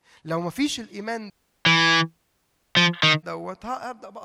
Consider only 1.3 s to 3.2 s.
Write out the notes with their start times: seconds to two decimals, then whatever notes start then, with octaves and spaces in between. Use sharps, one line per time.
1.66 E3
2.77 F3
3.03 D#3